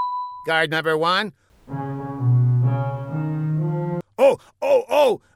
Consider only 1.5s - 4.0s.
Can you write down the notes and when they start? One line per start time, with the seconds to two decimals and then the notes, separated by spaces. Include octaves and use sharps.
1.70 C#3
2.17 B2
2.64 C#3
3.10 D#3
3.58 F3